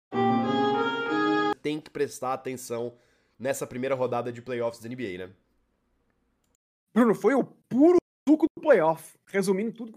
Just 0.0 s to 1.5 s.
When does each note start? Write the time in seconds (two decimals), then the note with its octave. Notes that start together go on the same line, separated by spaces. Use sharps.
0.12 A#2 A#3 G4
0.29 C3 C4
0.45 C#3 C#4 G#4
0.77 A#4
1.09 D#3 D#4 G#4
1.25 D#3 D#4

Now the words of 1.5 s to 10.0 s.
tem que prestar atenção nessa primeira rodada de playoffs da NBA, né? Bruno, foi o puro suco do playoff. Resumindo tudo que